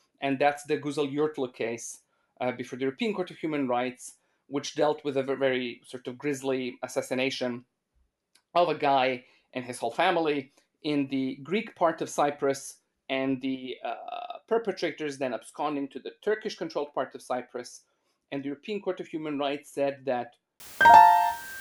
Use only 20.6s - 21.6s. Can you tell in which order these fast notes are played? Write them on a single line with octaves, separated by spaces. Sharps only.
G6 A#5 F5 A5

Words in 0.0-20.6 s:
and that's the Güzelyurtlu case uh, before the European Court of Human Rights, which dealt with a very sort of grisly assassination of a guy and his whole family in the Greek part of Cyprus, and the uh, perpetrators then absconding to the Turkish controlled part of Cyprus. And the European Court of Human Rights said that